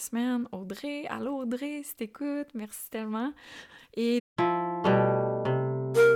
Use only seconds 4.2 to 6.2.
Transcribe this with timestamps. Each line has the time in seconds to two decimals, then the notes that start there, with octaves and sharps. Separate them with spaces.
4.38 F3 E4
4.84 B2 G3 A3
5.45 C3
5.96 A#4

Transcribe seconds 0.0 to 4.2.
semaines. Audrey, allô Audrey, si t'écoutes, merci tellement. Et